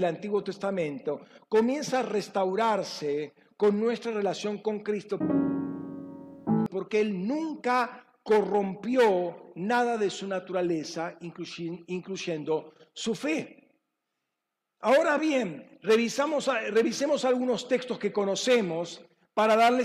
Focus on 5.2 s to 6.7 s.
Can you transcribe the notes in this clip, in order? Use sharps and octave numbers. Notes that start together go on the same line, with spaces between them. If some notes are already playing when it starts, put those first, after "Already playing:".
Already playing: F#2 C#3 E3 D#4
C#4
A2 E3 A3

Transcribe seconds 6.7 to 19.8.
porque Él nunca corrompió nada de su naturaleza, incluyendo su fe. Ahora bien, revisemos algunos textos que conocemos para darle